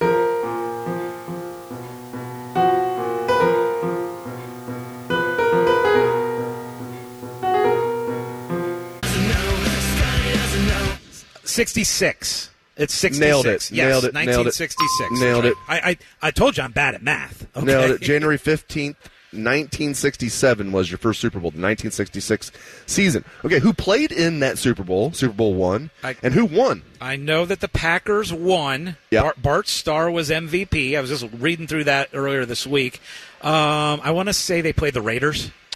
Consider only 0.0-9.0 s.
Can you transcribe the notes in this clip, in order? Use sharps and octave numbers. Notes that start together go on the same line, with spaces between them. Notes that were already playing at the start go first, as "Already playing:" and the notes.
F3 A#4
A#2
F3
F3
B2
B2
F3 F#4
A#2
B4
F3 A#4
F3
B2
B2
F3 B4
A#4
F3
B4
G#4
B2 A#4
B2
B2
B2
F#4
G#4
B2 A#4
B2
F3